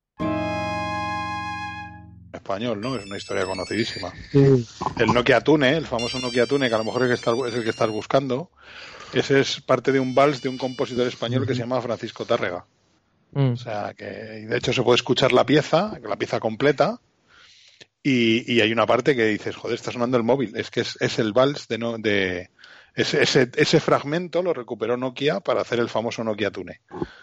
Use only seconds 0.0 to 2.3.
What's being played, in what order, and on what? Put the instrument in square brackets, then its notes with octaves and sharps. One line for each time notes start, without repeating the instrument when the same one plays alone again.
[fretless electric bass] F2 A2 [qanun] D#4 E5 D6 [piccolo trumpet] G#5 [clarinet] C6